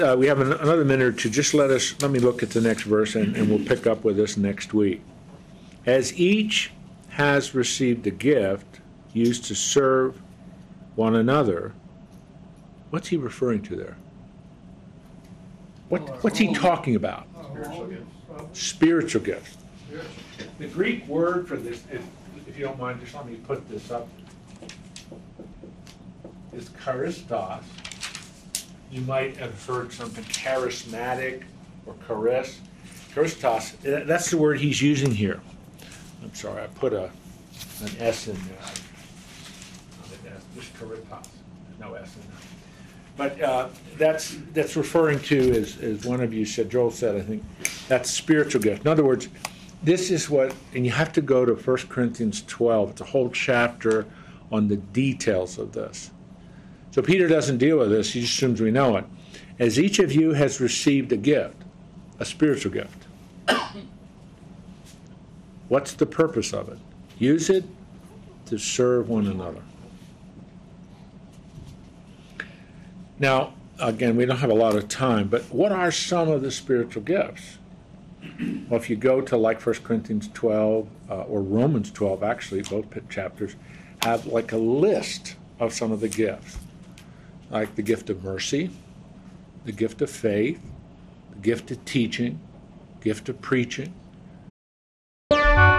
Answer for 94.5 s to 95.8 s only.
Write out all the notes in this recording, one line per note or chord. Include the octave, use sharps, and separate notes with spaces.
D4 D5
D#1
F#2 F#4